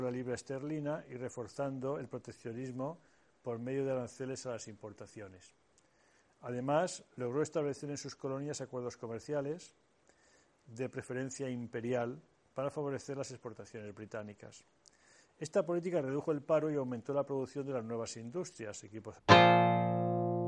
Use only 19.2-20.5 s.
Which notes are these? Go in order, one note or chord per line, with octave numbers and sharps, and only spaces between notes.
A#2 F3 F4 C5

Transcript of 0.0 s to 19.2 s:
la libra esterlina y reforzando el proteccionismo por medio de aranceles a las importaciones. Además, logró establecer en sus colonias acuerdos comerciales de preferencia imperial para favorecer las exportaciones británicas. Esta política redujo el paro y aumentó la producción de las nuevas industrias, equipos